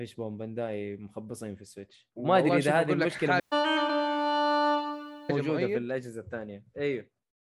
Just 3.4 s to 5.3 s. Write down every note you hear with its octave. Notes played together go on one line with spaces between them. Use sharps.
D4
D#4
D4
D4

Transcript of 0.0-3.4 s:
إيش بهم بانداي مخبصين في السويتش ما أدري إذا هذه المشكلة